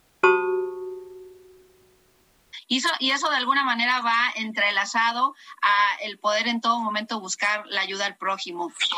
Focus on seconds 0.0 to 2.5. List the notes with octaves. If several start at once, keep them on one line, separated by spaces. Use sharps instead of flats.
F#4 G4 C5 A5 C#6 D#6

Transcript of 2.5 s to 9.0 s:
y eso, y eso de alguna manera va entrelazado a el poder en todo momento buscar la ayuda al prójimo.